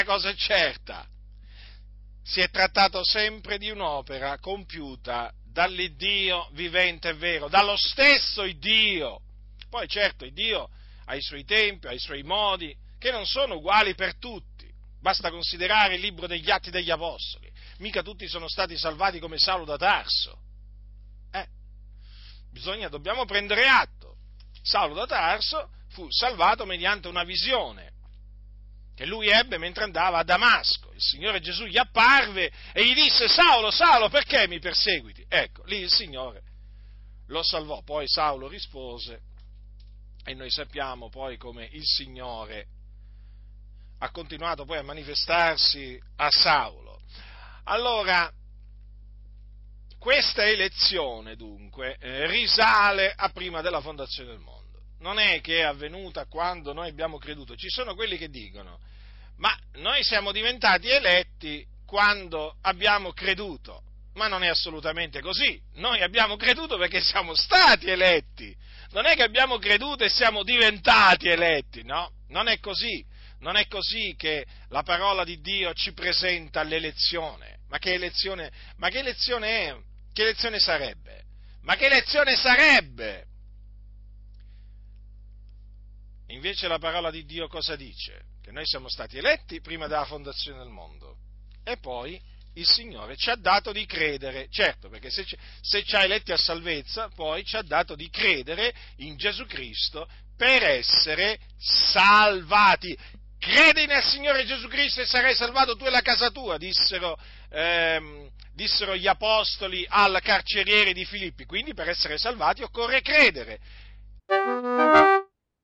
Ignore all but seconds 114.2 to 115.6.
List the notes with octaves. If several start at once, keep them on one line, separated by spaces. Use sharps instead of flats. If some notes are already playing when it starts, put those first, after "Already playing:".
G4 D5
B3
B3
D#4 G5
G4 F5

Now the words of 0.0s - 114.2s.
cosa è certa, si è trattato sempre di un'opera compiuta dall'Iddio vivente e vero, dallo stesso Dio. Poi certo, Dio ha i suoi tempi, ha i suoi modi, che non sono uguali per tutti. Basta considerare il libro degli Atti degli Apostoli. Mica tutti sono stati salvati come Saulo da Tarso. Bisogna, dobbiamo prendere atto. Saulo da Tarso fu salvato mediante una visione che lui ebbe mentre andava a Damasco. Il Signore Gesù gli apparve e gli disse, Saulo, Saulo, perché mi perseguiti? Ecco, lì il Signore lo salvò. Poi Saulo rispose e noi sappiamo poi come il Signore ha continuato poi a manifestarsi a Saulo. Allora, questa elezione dunque eh, risale a prima della fondazione del mondo non è che è avvenuta quando noi abbiamo creduto. Ci sono quelli che dicono, ma noi siamo diventati eletti quando abbiamo creduto. Ma non è assolutamente così. Noi abbiamo creduto perché siamo stati eletti. Non è che abbiamo creduto e siamo diventati eletti, no? Non è così. Non è così che la parola di Dio ci presenta l'elezione. Ma che elezione, ma che elezione è? Che elezione sarebbe? Ma che elezione sarebbe? Invece la parola di Dio cosa dice? Che noi siamo stati eletti prima della fondazione del mondo e poi il Signore ci ha dato di credere, certo, perché se, se ci ha eletti a salvezza, poi ci ha dato di credere in Gesù Cristo per essere salvati. Credi nel Signore Gesù Cristo e sarai salvato tu e la casa tua, dissero, ehm, dissero gli apostoli al carceriere di Filippi. Quindi per essere salvati occorre credere.